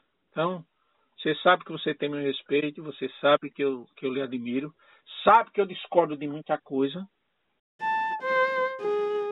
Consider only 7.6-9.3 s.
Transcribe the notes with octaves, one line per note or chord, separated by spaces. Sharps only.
A5
C5
G#4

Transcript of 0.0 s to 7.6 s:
Então, você sabe que você tem meu respeito, você sabe que eu, que eu lhe admiro, sabe que eu discordo de muita coisa,